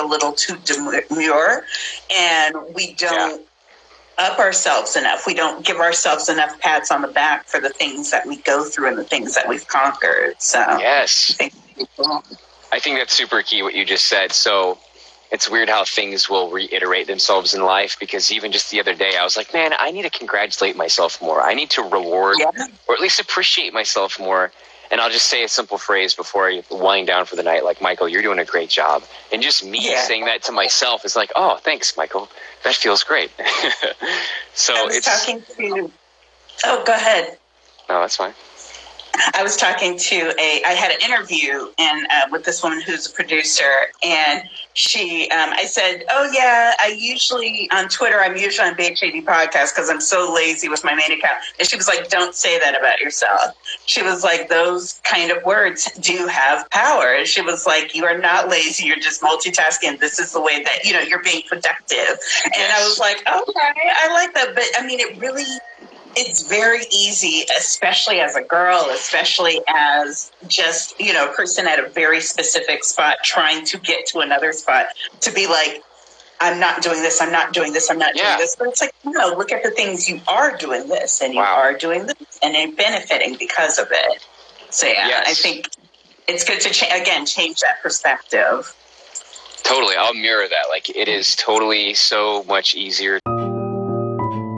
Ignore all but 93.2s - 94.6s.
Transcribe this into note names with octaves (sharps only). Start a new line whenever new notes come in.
A#2 D#6
G3
G3
G3
A#2
G3
A2 B5
A3